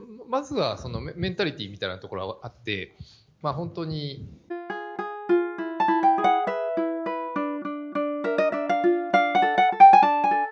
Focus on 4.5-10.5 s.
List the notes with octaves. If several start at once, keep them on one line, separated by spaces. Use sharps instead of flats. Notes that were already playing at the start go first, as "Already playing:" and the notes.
Already playing: F4
G#4
G#4
F4
E4
A5
E4
G5
G#4
F#5
B4 E5
E4
B4
D4
D4
D4
A#4 E5
D#5
D4 E5
F5
F4
D4 F5
F#5
A4
F#5
A4
G5
G#5
D4 A5
G#5
A4